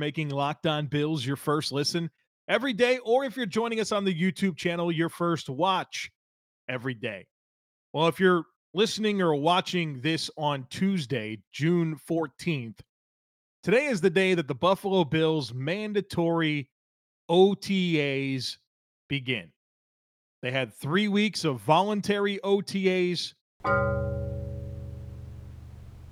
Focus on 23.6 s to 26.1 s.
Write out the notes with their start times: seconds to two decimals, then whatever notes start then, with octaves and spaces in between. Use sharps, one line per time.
23.64 D#2 G#2 B2 G3 C#5 F6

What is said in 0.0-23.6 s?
making Locked On Bills your first listen every day, or if you're joining us on the YouTube channel, your first watch every day. Well, if you're listening or watching this on Tuesday, June 14th, today is the day that the Buffalo Bills mandatory OTAs begin. They had three weeks of voluntary OTAs.